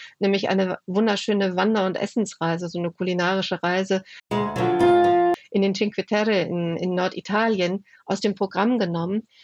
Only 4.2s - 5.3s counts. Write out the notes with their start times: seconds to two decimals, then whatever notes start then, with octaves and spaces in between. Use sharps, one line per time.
4.31 D2 G#3
4.56 D3 F3 F#3
4.79 G#2 F4
5.04 F3